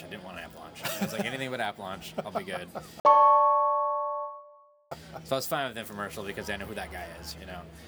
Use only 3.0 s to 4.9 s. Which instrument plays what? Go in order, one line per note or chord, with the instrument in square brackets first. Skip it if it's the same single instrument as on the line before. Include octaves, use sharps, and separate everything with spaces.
[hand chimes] D5 A5 C#6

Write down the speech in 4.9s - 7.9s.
So I was fine with infomercial because I know who that guy is, you know.